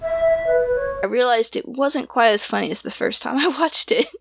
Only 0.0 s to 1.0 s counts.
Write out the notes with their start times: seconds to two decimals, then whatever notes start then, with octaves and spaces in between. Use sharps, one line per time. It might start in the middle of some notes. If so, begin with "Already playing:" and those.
0.03 E5
0.25 E5
0.47 B4
0.60 B4
0.75 C#5